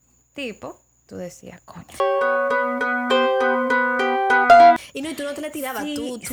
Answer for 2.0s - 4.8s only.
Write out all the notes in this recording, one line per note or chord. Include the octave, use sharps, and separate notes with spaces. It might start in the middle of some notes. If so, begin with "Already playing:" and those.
Already playing: G4 C#5
B3
B3
B3
G4 C5
B3
B3
G4
B3
F5
E4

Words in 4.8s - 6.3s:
Y no, y tú no te le tirabas. sí, tú, tú.